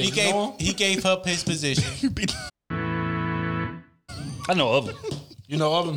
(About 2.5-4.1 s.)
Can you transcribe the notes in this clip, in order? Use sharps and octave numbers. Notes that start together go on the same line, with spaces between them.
E2 A2 E3 B3 C#4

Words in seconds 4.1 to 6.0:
I know of him. You know of him?